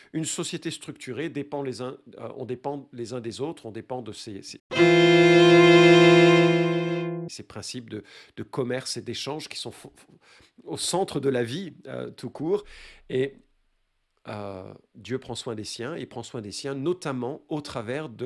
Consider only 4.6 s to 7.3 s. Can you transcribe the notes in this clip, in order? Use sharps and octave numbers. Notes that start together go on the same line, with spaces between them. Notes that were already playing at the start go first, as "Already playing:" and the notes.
E3 F4 C5